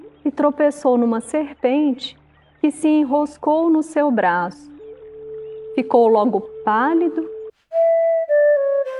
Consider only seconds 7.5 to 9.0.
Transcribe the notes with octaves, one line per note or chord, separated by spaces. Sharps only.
E5
D5
C#5
C5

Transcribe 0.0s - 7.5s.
e tropeçou numa serpente que se enroscou no seu braço. Ficou logo pálido